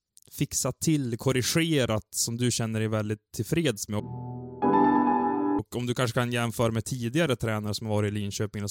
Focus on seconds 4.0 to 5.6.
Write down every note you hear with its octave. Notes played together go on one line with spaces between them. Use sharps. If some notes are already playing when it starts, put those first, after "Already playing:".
Already playing: E2 B2 G3 A#3
D3 G3 B3 E4 G#5
A5
A5
G#5
G#5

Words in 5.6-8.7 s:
Och om du kanske kan jämföra med tidigare tränare som har varit i Linköping och